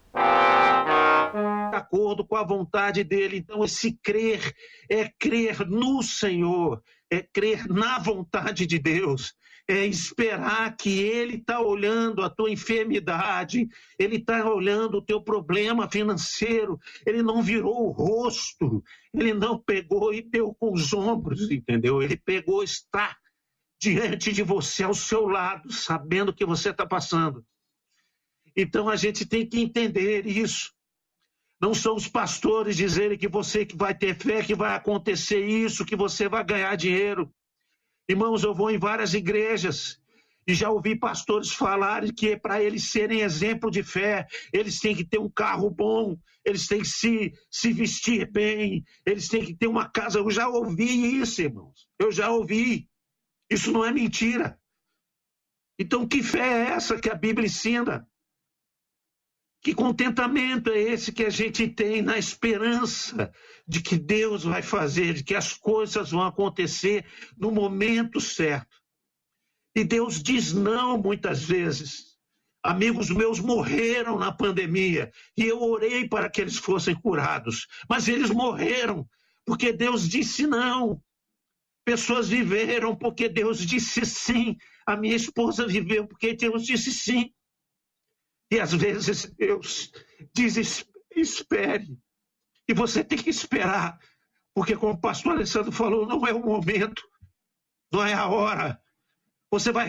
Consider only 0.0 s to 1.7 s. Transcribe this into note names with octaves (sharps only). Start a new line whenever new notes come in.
A#2 F3 B3 C4 G4
F#2 B2 D#3
G#3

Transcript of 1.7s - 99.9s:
acordo com a vontade dele. Então, esse crer é crer no Senhor, é crer na vontade de Deus, é esperar que Ele está olhando a tua enfermidade, Ele está olhando o teu problema financeiro, Ele não virou o rosto, Ele não pegou e deu com os ombros, entendeu? Ele pegou, está diante de você, ao seu lado, sabendo o que você está passando. Então a gente tem que entender isso. Não são os pastores dizerem que você que vai ter fé, que vai acontecer isso, que você vai ganhar dinheiro. Irmãos, eu vou em várias igrejas e já ouvi pastores falarem que para eles serem exemplo de fé, eles têm que ter um carro bom, eles têm que se, se vestir bem, eles têm que ter uma casa. Eu já ouvi isso, irmãos. Eu já ouvi. Isso não é mentira. Então, que fé é essa que a Bíblia ensina? Que contentamento é esse que a gente tem na esperança de que Deus vai fazer, de que as coisas vão acontecer no momento certo? E Deus diz não muitas vezes. Amigos meus morreram na pandemia e eu orei para que eles fossem curados, mas eles morreram porque Deus disse não. Pessoas viveram porque Deus disse sim. A minha esposa viveu porque Deus disse sim. E às vezes Deus diz: espere. E você tem que esperar. Porque, como o pastor Alessandro falou, não é o momento, não é a hora. Você vai